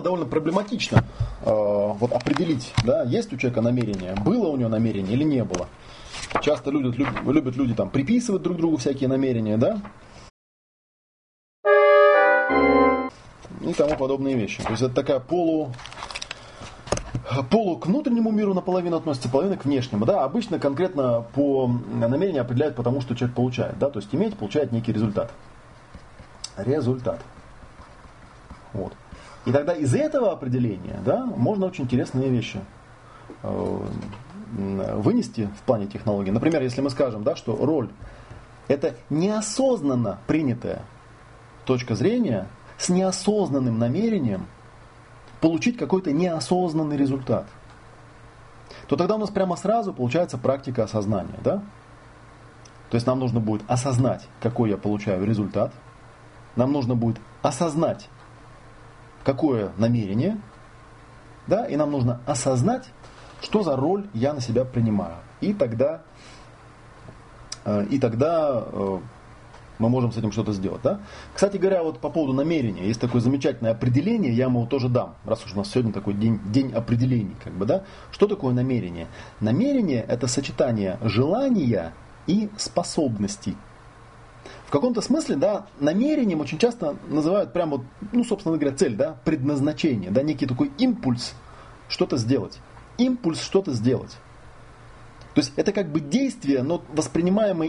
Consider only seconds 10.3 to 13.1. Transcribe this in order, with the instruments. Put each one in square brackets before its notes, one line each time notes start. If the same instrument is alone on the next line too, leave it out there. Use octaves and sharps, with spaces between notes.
[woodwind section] G#4 [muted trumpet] D5
[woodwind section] C4 E4 B4
[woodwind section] C#2 C#4 C6 [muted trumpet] C4